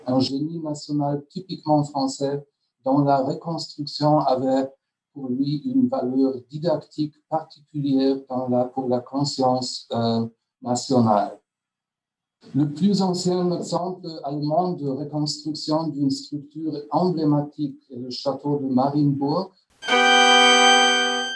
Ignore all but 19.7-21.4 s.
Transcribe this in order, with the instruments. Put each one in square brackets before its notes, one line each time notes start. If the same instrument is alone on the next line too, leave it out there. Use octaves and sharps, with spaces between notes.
[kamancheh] B3 G4 [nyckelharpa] F#5 G5 [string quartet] G6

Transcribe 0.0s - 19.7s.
un génie national typiquement français dont la reconstruction avait pour lui une valeur didactique particulière dans la, pour la conscience euh, nationale. Le plus ancien exemple allemand de reconstruction d'une structure emblématique est le château de Marienburg,